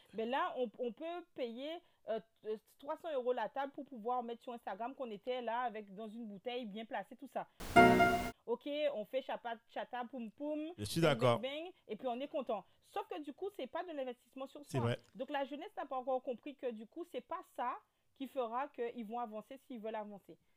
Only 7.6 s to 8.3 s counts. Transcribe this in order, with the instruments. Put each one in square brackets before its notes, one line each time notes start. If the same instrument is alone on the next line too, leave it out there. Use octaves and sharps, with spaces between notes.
[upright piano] B2 F#3 A3 F5
F5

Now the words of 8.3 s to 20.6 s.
Ok, on fait chapa, chata, poum poum, Je suis bang, d'accord. et puis on est content. Sauf que du coup, c'est pas de l'investissement sur soi. vrai. Donc la jeunesse n'a pas encore compris que du coup, c'est pas ça qui fera qu'ils vont avancer s'ils veulent avancer.